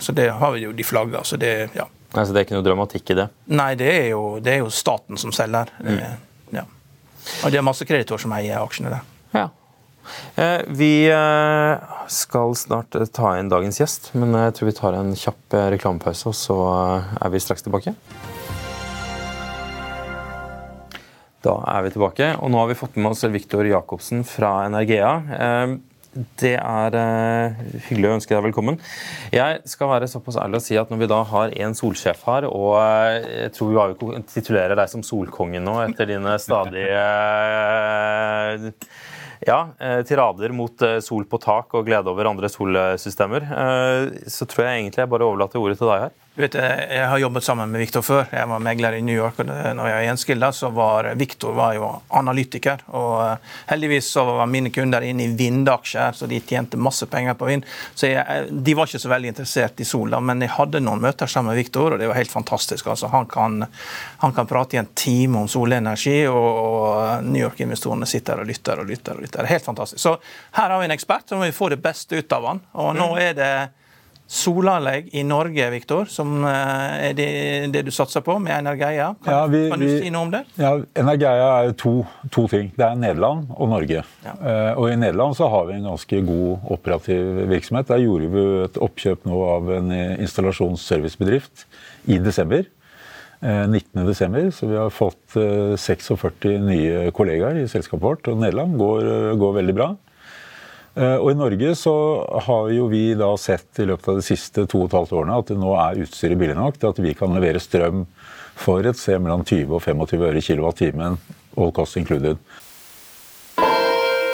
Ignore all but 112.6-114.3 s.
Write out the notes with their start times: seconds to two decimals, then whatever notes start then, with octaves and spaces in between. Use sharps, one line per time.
113.58 E4 A#4 C5 A5